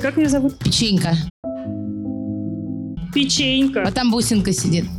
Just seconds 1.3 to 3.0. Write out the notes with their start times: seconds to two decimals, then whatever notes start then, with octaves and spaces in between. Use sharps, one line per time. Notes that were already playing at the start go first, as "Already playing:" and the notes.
1.44 C4 E5
1.64 G#2
1.85 G#2
2.05 C4
2.25 G#2
2.46 E3
2.66 C4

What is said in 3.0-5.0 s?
Печенька. А там бусинка сидит.